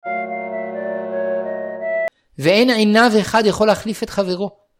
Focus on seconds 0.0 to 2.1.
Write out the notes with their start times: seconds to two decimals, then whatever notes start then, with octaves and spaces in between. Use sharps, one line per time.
0.04 A#2 F#3 A3 F5
0.29 F5
0.51 E5
0.75 D5
1.09 C#5
1.43 D#5
1.78 E5